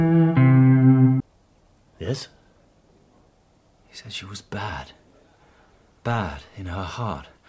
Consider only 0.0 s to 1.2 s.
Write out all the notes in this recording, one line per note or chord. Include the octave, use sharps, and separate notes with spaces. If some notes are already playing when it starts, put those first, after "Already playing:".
Already playing: E3
C3